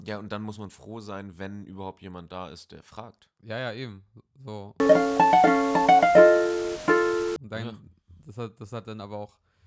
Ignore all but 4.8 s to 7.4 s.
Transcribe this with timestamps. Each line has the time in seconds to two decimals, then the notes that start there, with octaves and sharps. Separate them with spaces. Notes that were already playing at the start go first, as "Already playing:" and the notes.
Already playing: C#4 A4
4.89 D#5
4.95 F5
5.20 A5
5.33 F#5
5.44 C#4 A4 F5
5.75 A5
5.89 F#5
6.02 F5
6.15 F4 A4 D#5
6.88 F4 A4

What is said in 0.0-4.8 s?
Ja, und dann muss man froh sein, wenn überhaupt jemand da ist, der fragt. Ja, ja, eben. So.